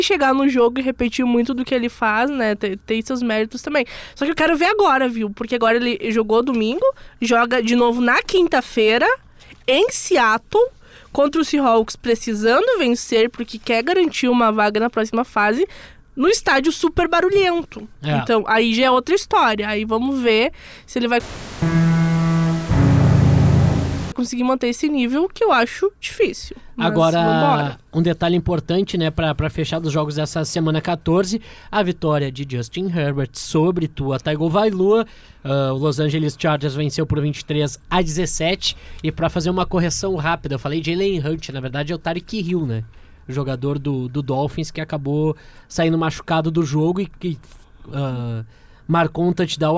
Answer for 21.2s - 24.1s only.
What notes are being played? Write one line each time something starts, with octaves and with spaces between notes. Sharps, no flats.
E3
A1 F2 C#3